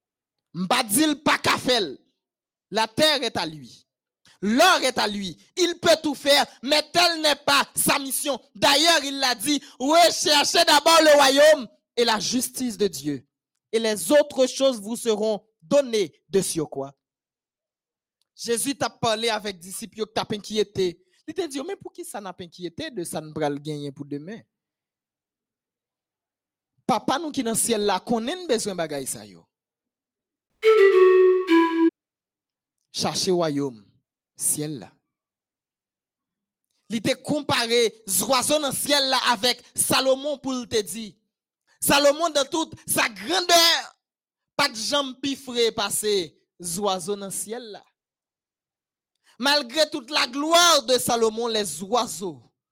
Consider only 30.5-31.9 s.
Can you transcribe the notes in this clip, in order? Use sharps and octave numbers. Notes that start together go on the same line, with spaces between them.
A4
G4
F#4
E4